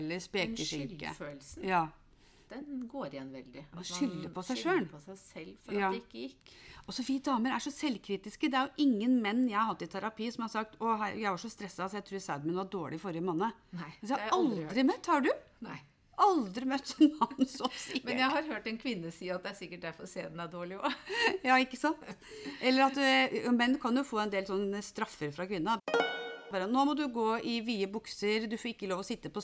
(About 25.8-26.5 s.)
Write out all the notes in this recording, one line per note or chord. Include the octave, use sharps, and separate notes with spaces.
D#5
A#4
F#5